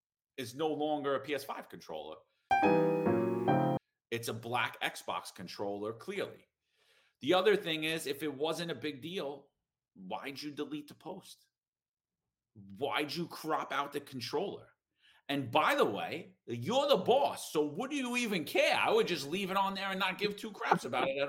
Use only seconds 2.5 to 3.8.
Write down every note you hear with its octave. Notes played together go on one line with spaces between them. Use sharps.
G5
E3 G3 B3 D#4 G#5
A#2 F#3 A#3 C#4
C#3 F3 A3 C4 D#4 G5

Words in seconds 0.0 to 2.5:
is no longer a PS5 controller.